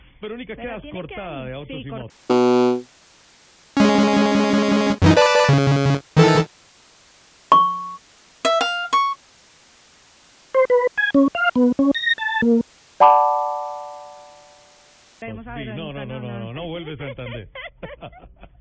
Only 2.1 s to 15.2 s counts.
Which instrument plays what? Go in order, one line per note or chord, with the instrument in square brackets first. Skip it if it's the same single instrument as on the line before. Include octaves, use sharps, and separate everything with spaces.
[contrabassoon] B2
[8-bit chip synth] G#3 C#4
F#2 E3 D#4
B4 D5 A5
C#3
D#3 E3 A4
[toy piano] C#6
[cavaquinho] E5
F5
C#6
[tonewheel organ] C5
B4
G#5
C#4
F5
B3
C#4
A#6
A5
A#3
[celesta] D5 F#5 A5 B5 D6